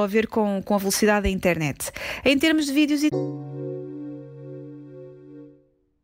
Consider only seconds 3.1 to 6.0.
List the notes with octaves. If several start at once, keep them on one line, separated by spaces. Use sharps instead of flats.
C#3 D4 F#4 A#4 C5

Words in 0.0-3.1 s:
a ver com, com a velocidade da internet. Em termos de vídeos e